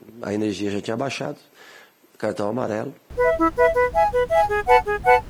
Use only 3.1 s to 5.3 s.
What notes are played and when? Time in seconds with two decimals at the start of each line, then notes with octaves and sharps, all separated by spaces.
3.19 B4 E5
3.39 E4
3.56 B4 E5
3.75 B4
3.93 E5 G#5
4.13 B4
4.31 E5 G#5
4.49 G#4
4.67 B4 F#5 A5
4.86 G#4
5.05 B4 F#5 A5